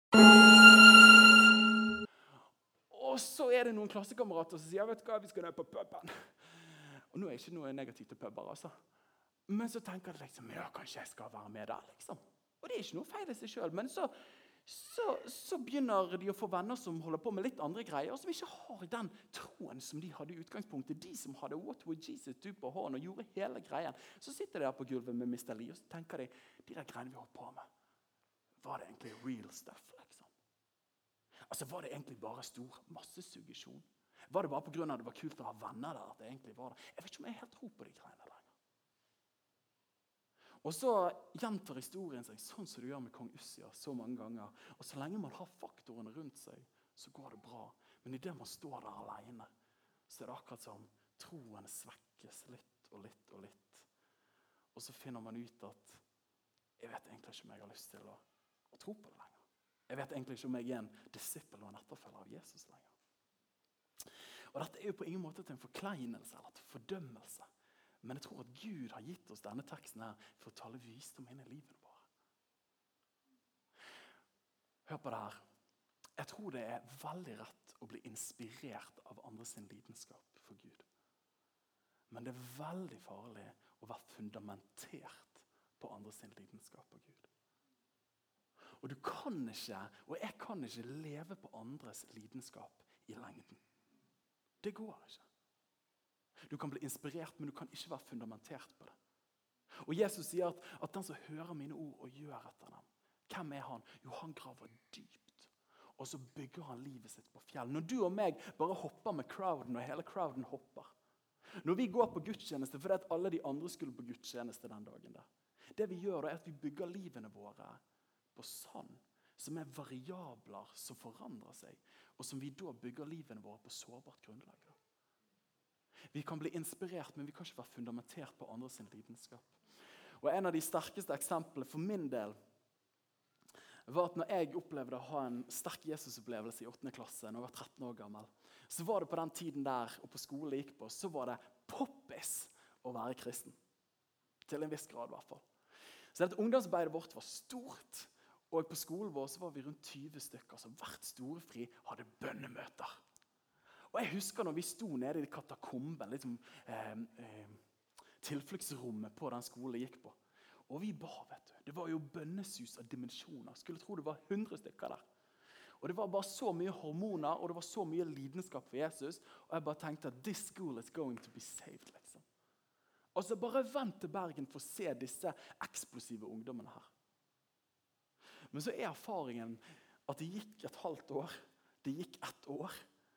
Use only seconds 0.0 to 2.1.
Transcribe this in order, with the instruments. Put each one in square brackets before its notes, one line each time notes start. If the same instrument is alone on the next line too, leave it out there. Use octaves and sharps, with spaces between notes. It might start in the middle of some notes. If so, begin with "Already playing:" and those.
[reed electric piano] A3 G#4 [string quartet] F6